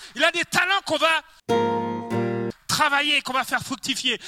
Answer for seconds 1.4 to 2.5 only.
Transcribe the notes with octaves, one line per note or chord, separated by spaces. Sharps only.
G#2 F3 A#3 A#4
A#2 G3 A#3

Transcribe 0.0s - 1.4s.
Il a des talents qu'on va